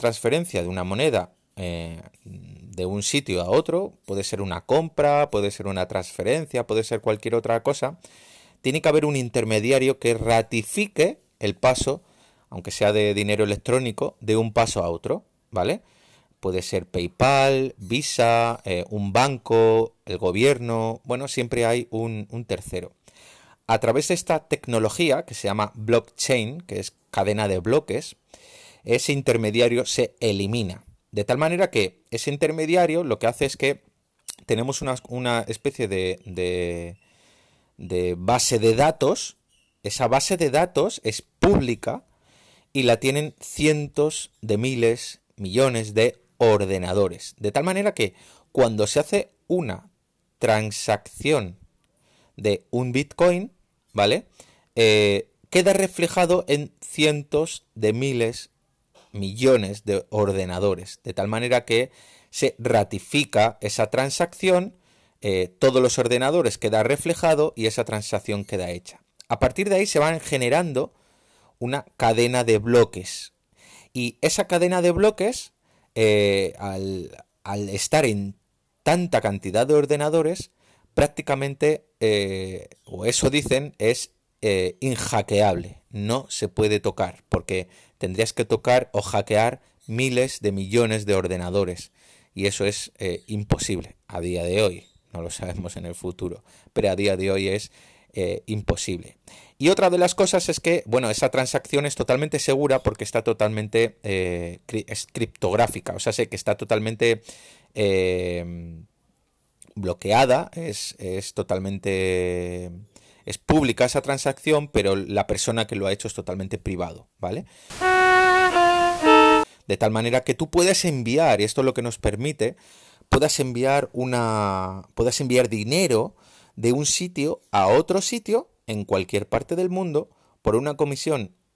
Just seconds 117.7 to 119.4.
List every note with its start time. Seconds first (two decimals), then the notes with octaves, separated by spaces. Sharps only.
117.82 F#4
118.52 F4
119.01 D#4 A4